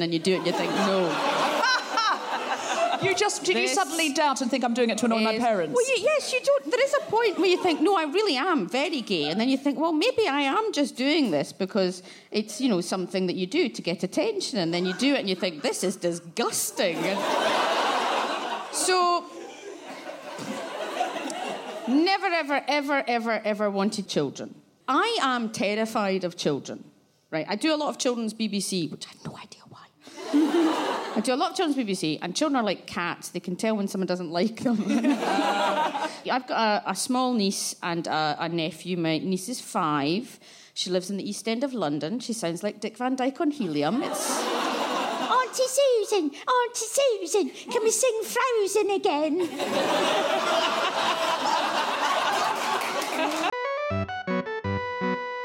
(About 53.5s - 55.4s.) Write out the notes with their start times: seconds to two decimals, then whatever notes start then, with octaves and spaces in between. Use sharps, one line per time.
53.52 B4
53.65 C#5
53.77 D5
53.90 G2 E5
54.09 F#5
54.27 F#3 B3 C#5
54.46 A4
54.64 G2 B4
55.01 F#3 B3